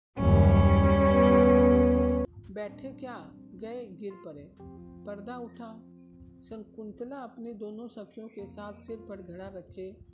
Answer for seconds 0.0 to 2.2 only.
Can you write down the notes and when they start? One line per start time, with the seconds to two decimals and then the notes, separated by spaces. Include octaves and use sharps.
0.19 F#1 D#2 G3 C#4
1.09 D#2 B3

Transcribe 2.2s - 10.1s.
बैठे क्या? गए गिर पड़े। पर्दा उठा शंकुंतला अपने दोनों सखियों के साथ सिर पर घड़ा रखे